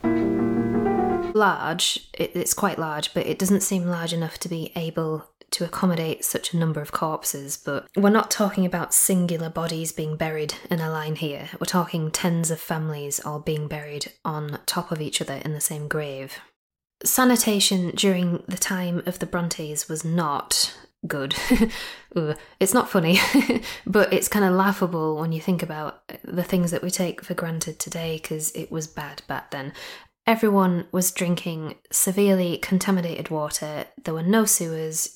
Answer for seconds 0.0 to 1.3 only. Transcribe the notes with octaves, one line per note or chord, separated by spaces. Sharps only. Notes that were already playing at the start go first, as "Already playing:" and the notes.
A#2 E4
G3
A#2
A#2
A#2 G#4
G4
G3 F#4
F4